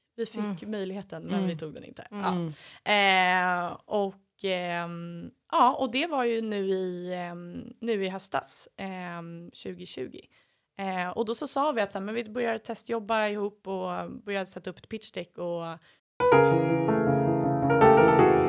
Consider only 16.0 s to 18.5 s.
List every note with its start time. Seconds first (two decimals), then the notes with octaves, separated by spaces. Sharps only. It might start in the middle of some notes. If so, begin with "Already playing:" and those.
16.20 B4
16.32 C#3 G#4 A#4
16.51 E3
16.69 E3
16.88 A3
17.07 C#3
17.26 E3
17.44 C#3
17.62 C#3
17.70 A#4
17.81 A3 G4 A4
17.97 E3 A#4
18.08 A4
18.19 E3 F#4 G#4